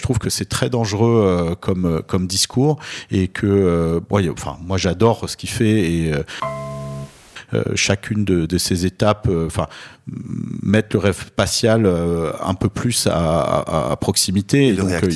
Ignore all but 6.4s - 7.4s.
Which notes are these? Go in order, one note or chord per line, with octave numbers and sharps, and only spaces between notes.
C#2 E5 C6